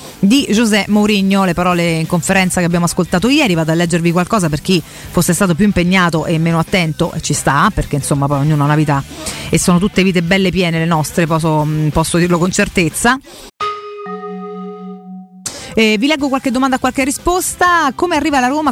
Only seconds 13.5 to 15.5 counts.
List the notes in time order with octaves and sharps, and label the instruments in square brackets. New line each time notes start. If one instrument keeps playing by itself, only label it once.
[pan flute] G#4 [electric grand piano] D#6
[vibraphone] F#3